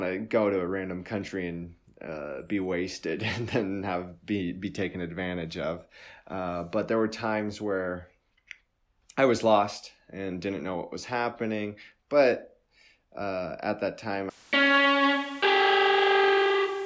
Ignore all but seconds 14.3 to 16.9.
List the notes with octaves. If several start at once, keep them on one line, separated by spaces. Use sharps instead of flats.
C#4
G4 G#4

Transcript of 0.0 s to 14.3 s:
to go to a random country and uh, be wasted and then have be be taken advantage of. Uh, but there were times where I was lost and didn't know what was happening. But uh, at that time,